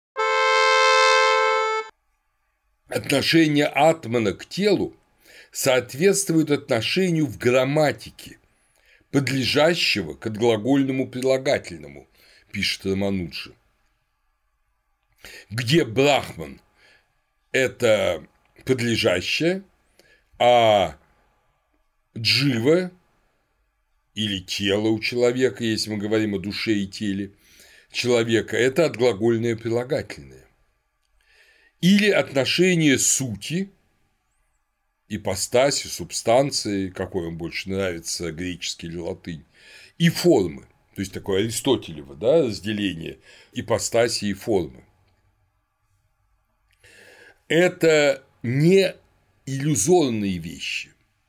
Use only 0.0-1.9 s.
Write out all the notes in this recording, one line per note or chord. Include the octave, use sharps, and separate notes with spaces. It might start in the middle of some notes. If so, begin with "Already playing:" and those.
A4 C5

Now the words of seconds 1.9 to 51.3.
Отношение атмана к телу соответствует отношению в грамматике, подлежащего к отглагольному прилагательному, пишет Рамануджи. Где Брахман– это подлежащее, а джива или тело у человека, если мы говорим о душе и теле человека, это отглагольное прилагательное. Или отношение сути, ипостаси, субстанции, какой вам больше нравится, греческий или латынь, и формы, то есть такое аристотелево да, разделение ипостаси и формы. Это не иллюзорные вещи,